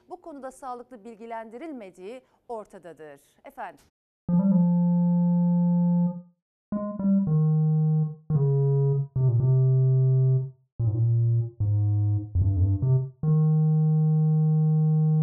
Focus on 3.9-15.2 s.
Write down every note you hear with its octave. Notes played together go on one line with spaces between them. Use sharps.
F3
G3
F3
G#3
G3
D#3
D#3
C#3
C3
A#2
C3
A#2
G#2
A#2
G#2
F2
G2
F2
G2
C3
D#3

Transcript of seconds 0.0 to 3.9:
bu konuda sağlıklı bilgilendirilmediği ortadadır. Efendim